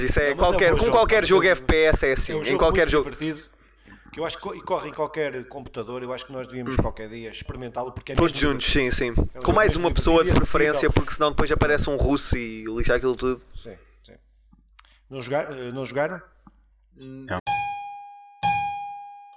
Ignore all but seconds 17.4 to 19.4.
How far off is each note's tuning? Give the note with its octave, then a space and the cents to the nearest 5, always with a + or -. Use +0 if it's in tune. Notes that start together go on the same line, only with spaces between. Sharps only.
G#5 -35
G#5 -35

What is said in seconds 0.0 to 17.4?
isso é Não, mas é um qualquer, bom com jogo, qualquer é jogo jogo- FPS é assim. É um em jogo qualquer muito jogo. divertido, que eu acho que co- e corre em qualquer computador, eu acho que nós devíamos qualquer dia experimentá-lo, porque é Todos juntos, sim, sim. É Com mais uma pessoa de preferência, acessível. porque senão depois aparece um russo e lixa aquilo tudo. Sim, sim. Não, jogar, eh, não jogaram? Hum, Não.